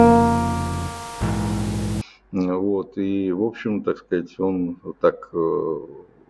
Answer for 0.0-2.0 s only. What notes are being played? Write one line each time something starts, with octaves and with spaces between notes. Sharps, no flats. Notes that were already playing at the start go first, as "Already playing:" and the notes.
Already playing: F1 F2 C#3 F3 A#3
A#1 G#2 E3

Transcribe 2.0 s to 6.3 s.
Вот, и, в общем, так сказать, он так э,